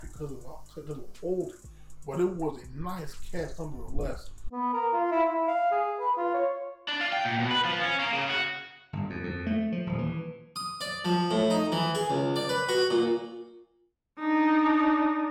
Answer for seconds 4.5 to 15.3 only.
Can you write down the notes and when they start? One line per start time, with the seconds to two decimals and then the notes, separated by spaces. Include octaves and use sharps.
4.52 B3
4.73 A#4
4.93 F4
5.12 E4
5.25 E4
5.47 F5
5.72 G#4
5.99 B4
6.17 F4
6.34 C#5
6.88 D4
7.01 F4
7.12 G5
7.25 A#2
7.39 B2
7.51 B4
7.65 F3
7.79 C#4
7.99 A#3
8.12 C#3
8.29 F#4
8.93 G1
9.10 F2
9.23 F2
9.47 A3
9.72 F3
9.87 D#1
9.98 E3
10.56 D#6
10.81 D5
11.05 F3
11.31 A2
11.50 D#4
11.72 E3
11.95 G#4
12.10 C#2
12.36 D5
12.49 B4
12.69 F#4
12.90 A#2
14.19 D4 D#4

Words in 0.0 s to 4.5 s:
because of because of holding, but it was a nice catch nonetheless.